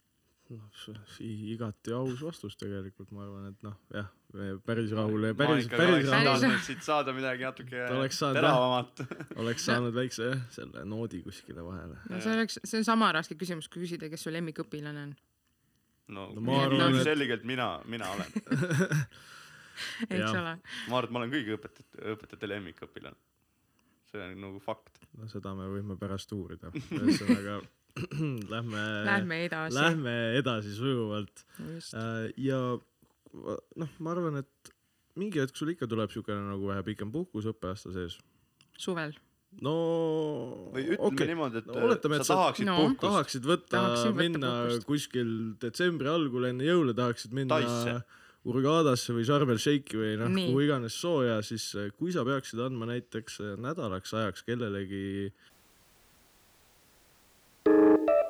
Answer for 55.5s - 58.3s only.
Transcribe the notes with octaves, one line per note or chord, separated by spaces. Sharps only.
D#4 G#4 A4
D5 E5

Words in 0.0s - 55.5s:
noh, igati aus vastus tegelikult, ma arvan, et noh, jah, päris rahul päris, päris rahul siit saada midagi natuke Ta oleks saanud, teravamat. oleks saanud väikse jah, selle noodi kuskile vahele. no see oleks, see on sama raske küsimus, kui küsida, kes su lemmikõpilane on. No, No ma arvan, et- selgelt mina, mina olen. eks ole. ma arvan, et ma olen kõigi õpetajate, õpetajate lemmikõpilane. see on nagu fakt. no seda me võime pärast uurida. ühesõnaga lähme, Lähme edasi. Lähme edasi sujuvalt Äh, ja noh, ma arvan, et mingi hetk sul ikka tuleb siukene nagu vähe pikem puhkus õppeaasta sees. suvel. No või ütleme okei. niimoodi, et No oletame, et sa tahaksid No. puhkust. tahaksid võtta, minna puhkust. kuskil detsembri algul enne jõule, tahaksid minna Taisse. Urgadasse või Sharm el Sheikhi või noh, kuhu iganes sooja, siis eh, kui sa peaksid andma näiteks eh, nädalaks ajaks kellelegi,